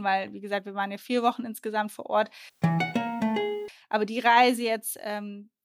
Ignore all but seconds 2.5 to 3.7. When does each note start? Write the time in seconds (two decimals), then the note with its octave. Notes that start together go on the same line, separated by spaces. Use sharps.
2.64 E3
2.80 F#5
2.95 A#3
3.22 A3
3.36 G#4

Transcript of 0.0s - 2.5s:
weil, wie gesagt, wir waren ja vier Wochen insgesamt vor Ort.